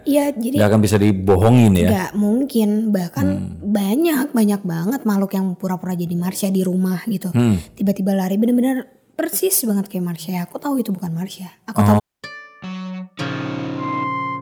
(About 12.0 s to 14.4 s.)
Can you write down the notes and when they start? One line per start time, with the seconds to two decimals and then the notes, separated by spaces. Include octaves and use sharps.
12.24 D5
12.64 F#3
13.19 A#2 C#3 F3 D#4 F4 F#4
13.79 C6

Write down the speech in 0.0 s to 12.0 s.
Iya jadi Nggak akan bisa dibohongin ya? nggak mungkin bahkan Hmm. banyak banyak banget makhluk yang pura-pura jadi Marsha di rumah gitu. Hmm. Tiba-tiba lari bener-bener persis banget kayak Marsha. Aku tahu itu bukan Marsha. Aku tahu Oh.